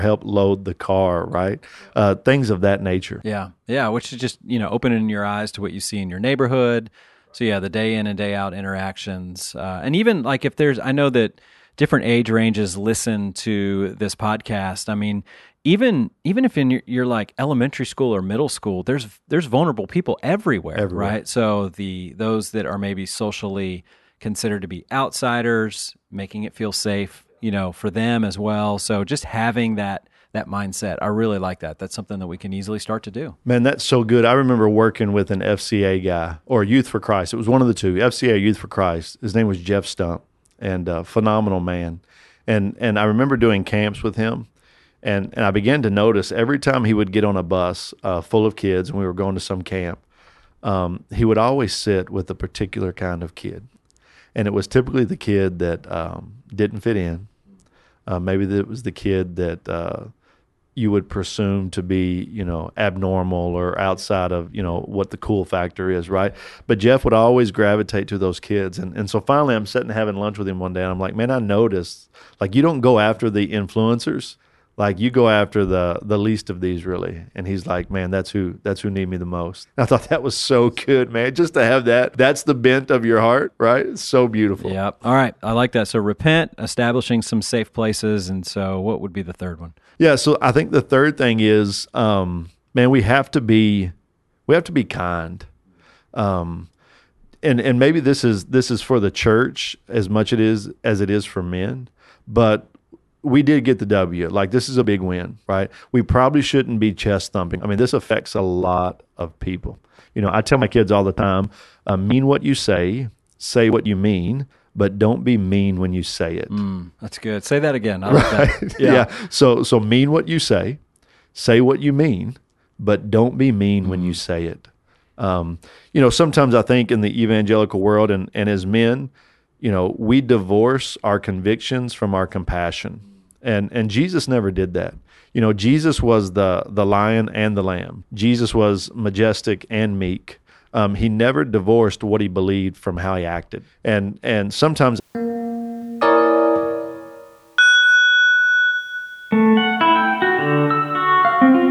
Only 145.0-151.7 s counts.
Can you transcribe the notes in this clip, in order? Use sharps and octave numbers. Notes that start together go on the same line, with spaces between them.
A#3
E4 A#4 C#5 D5 G#5 D#6
F#6
A3
F#5
E4
G5
F#4
D3
E6
F#4
F5
C4
F4